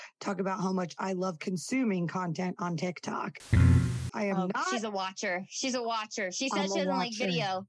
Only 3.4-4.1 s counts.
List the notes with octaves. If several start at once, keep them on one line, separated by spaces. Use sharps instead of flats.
F2 G#2 B2